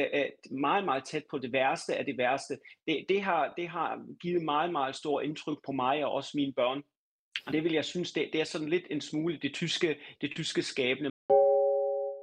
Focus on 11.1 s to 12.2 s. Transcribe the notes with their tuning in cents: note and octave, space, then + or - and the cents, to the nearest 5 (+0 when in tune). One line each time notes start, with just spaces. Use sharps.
G#4 -20 C#5 +5 G5 +0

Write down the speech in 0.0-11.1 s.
meget, meget tæt på det værste af det værste. Det, det, har, det har givet meget, meget stor indtryk på mig og også mine børn. Det vil jeg synes, det, det er sådan lidt en smule det tyske, det tyske skabende.